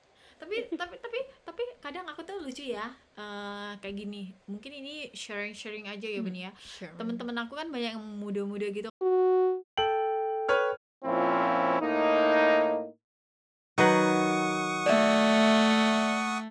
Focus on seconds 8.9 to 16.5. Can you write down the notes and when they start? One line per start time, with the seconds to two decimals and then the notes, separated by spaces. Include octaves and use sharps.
9.02 F#4
9.77 A4 G5 F#7
10.49 B4 C#5 F6
11.04 A#2 F3 C4 C#4 E4
11.81 A2 A#3 D#4
13.78 D#3 F#3 B4 F#5 C#6 D#6
14.86 A3 D5 E5